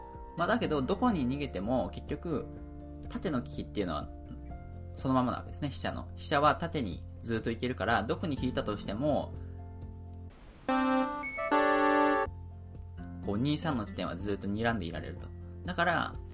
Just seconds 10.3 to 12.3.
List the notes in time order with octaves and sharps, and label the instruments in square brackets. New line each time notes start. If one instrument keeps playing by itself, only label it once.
[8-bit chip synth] C4 [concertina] D4
[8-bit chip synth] C#7
[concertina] D5 E5
[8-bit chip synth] D4 [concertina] G4 A4 C#5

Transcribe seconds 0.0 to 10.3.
まあだけど、どこに逃げても、結局、縦の利きっていうのは、そのままなわけですね、飛車の。飛車は縦にずっといけるから、どこに引いたとしても、